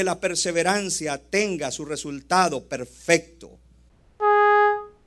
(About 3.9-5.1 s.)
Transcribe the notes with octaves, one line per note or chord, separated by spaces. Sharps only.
G#4